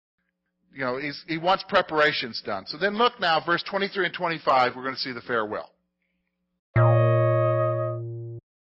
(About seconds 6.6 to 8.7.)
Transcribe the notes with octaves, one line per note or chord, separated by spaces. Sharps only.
A#2 C#5 D#5